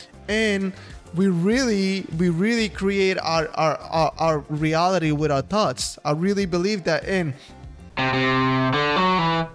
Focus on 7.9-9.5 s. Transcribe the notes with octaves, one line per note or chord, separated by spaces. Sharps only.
C3
C3
D3
F#3
E3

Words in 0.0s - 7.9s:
and we really we really create our our, our, our reality with our thoughts. I really believe that, and